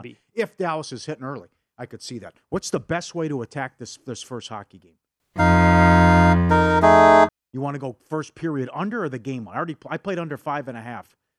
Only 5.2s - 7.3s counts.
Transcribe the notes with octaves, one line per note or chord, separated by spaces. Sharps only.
F2 D#4 F5
D#4 A#4
A3 D#4 G#4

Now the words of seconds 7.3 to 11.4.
You want to go first period under or the game? I already I played under five and a half,